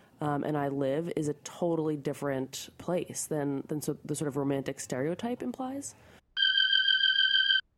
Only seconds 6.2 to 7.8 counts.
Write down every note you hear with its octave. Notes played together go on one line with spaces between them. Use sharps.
G6